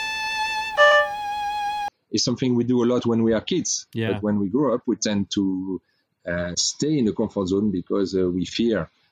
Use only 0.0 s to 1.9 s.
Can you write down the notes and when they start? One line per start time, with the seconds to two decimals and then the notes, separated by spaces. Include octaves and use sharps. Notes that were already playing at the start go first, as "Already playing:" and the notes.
Already playing: A5
0.78 D5 G#5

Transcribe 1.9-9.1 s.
is something we do a lot when we are kids. Yeah. But when we grow up, we tend to uh, stay in the comfort zone because we fear